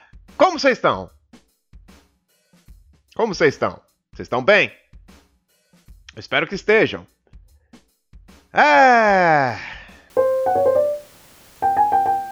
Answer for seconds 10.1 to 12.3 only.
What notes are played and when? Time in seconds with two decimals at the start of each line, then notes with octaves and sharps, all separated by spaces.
10.17 C5
10.46 F#5
10.55 C#5
10.66 C5
10.75 D5
11.62 G5
11.77 G#5
11.92 G5
12.06 G5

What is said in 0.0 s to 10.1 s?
Como vocês estão? Como vocês estão? Vocês estão bem? Eu espero que estejam. É.